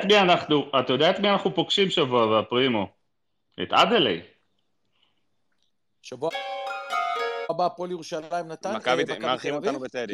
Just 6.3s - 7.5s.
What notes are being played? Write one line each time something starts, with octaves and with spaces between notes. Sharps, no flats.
C5 C#5 G5
D#6 F6
F5 F#5 D#6 E6
A#4 C#5